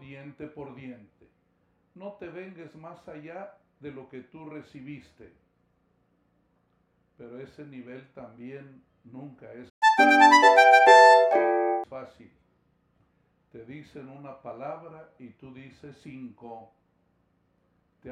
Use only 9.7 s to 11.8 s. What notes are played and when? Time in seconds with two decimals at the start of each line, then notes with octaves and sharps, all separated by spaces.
9.83 A5
9.98 B3 D4 G4 D5 G5
10.10 G5
10.21 A5
10.32 B5
10.42 G4 B4 E5 A5
10.57 G5
10.72 G5
10.87 G4 B4 E5 A5
11.31 F4 A4 D5 G5